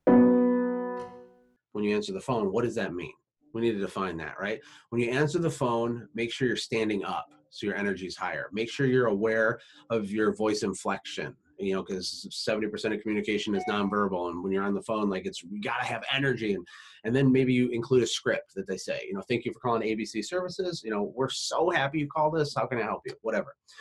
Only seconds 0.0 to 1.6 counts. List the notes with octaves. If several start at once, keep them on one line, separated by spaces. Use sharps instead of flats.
F#3 B3